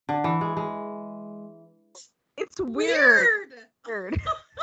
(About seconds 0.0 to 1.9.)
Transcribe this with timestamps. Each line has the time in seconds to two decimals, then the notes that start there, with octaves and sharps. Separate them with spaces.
0.09 D3
0.24 E3
0.41 G#3
0.57 G#3